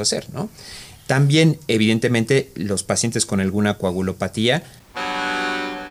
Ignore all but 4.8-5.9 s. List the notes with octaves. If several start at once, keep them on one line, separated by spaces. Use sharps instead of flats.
G2 B2 F#3